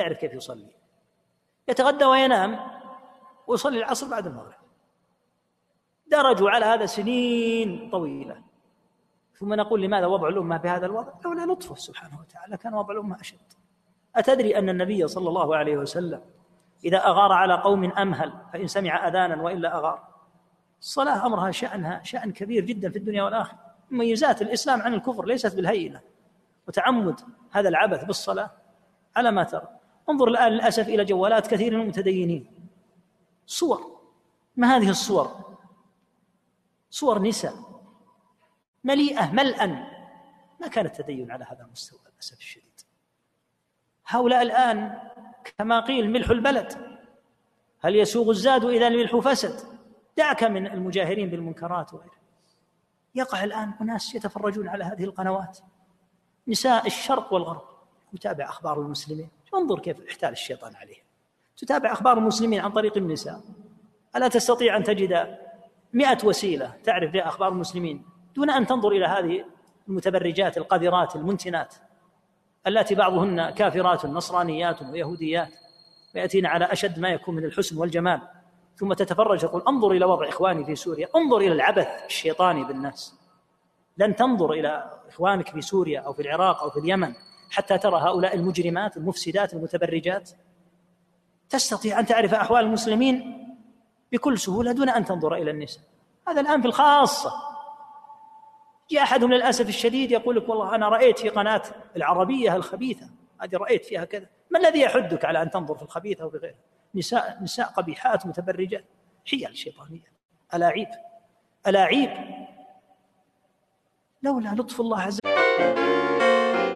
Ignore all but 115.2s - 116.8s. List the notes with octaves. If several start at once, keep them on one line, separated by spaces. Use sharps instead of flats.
G2 D5
E4 F#4 G4 A#4 C5 F#5
A#2 C#3 F3 A3 D4 C5
D2 C#4 F4 A#4
A#3 F#4 A4 C5
G2 F#3 A#3 C4 F4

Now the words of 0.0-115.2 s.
يعرف كيف يصلي. يتغدى وينام ويصلي العصر بعد المغرب. درجوا على هذا سنين طويلة. ثم نقول لماذا وضع الأمة بهذا الوضع؟ لولا لطفه سبحانه وتعالى كان وضع الأمة أشد. أتدري أن النبي صلى الله عليه وسلم إذا أغار على قوم أمهل فإن سمع أذانا وإلا أغار. الصلاة أمرها شأنها شأن كبير جدا في الدنيا والآخرة. مميزات الإسلام عن الكفر ليست بالهينة. وتعمد هذا العبث بالصلاة على ما ترى. انظر الآن للأسف إلى جوالات كثير من المتدينين. صور. ما هذه الصور؟ صور نساء. مليئة ملأ. ما كان التدين على هذا المستوى للأسف الشديد. هؤلاء الآن كما قيل ملح البلد. هل يسوغ الزاد إذا الملح فسد؟ دعك من المجاهرين بالمنكرات وغيره. يقع الآن أناس يتفرجون على هذه القنوات. نساء الشرق والغرب. يتابع أخبار المسلمين. انظر كيف احتال الشيطان عليه تتابع أخبار المسلمين عن طريق النساء. ألا تستطيع أن تجد مئة وسيلة تعرف بها أخبار المسلمين؟ دون أن تنظر إلى هذه المتبرجات القذرات المنتنات اللاتي بعضهن كافرات نصرانيات ويهوديات ويأتين على أشد ما يكون من الحسن والجمال. ثم تتفرج تقول انظر إلى وضع إخواني في سوريا انظر إلى العبث الشيطاني بالناس. لن تنظر إلى إخوانك في سوريا أو في العراق أو في اليمن حتى ترى هؤلاء المجرمات المفسدات المتبرجات. تستطيع أن تعرف أحوال المسلمين بكل سهولة دون أن تنظر إلى النساء. هذا الآن في الخاصة. جاء أحدهم للأسف الشديد يقول لك والله أنا رأيت في قناة العربية الخبيثة هذه رأيت فيها كذا. ما الذي يحدك على أن تنظر في الخبيثة وفي نساء نساء قبيحات متبرجات. حيل شيطانية. ألاعيب. ألاعيب. لولا لطف الله عز